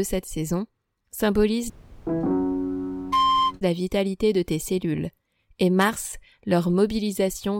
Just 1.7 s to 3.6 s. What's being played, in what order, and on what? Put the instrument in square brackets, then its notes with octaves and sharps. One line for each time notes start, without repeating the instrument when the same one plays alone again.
[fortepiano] E3 E4
F#2 F#3
[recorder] C6